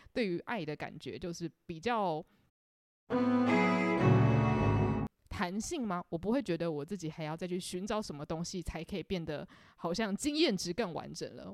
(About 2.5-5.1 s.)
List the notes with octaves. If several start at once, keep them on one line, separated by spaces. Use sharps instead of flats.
A2 B3 C4
F#3 E4 G#4
D2 A#2 C#3 F#3 F#4
G#1 C#3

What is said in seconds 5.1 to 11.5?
弹性吗？我不会觉得我自己还要再去寻找什么东西才可以变得好像经验值更完整了。